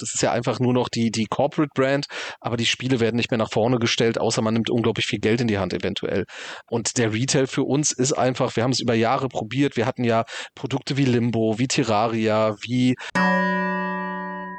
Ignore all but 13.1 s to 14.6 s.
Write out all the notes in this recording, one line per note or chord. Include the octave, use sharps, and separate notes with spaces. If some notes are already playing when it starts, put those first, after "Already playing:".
F#3 D4 B5 G#6 A#6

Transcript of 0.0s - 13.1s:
Es ist ja einfach nur noch die, die Corporate Brand, aber die Spiele werden nicht mehr nach vorne gestellt, außer man nimmt unglaublich viel Geld in die Hand eventuell. Und der Retail für uns ist einfach, wir haben es über Jahre probiert, wir hatten ja Produkte wie Limbo, wie Terraria, wie